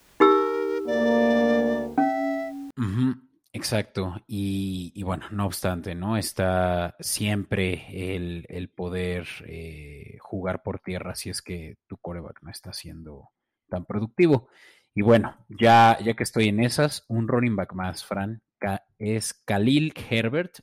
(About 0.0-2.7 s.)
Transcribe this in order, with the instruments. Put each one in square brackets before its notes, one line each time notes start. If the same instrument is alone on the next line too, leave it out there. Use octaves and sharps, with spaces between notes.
[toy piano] D#4 G4 E6 [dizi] A#4
[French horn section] D2 A#3 [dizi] D5
[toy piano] C#4 [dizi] E5